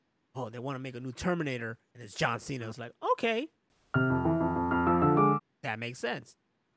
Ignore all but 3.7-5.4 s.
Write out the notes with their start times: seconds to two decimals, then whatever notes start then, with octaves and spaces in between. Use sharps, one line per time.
3.94 C3 F6
4.10 F2
4.25 E3
4.40 F2
4.56 F2
4.71 F2 F6
4.87 F3 E6
5.02 D3 E6
5.17 G#3 D6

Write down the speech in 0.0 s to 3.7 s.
oh, they want to make a new Terminator, and it's John Cena. It's like, okay,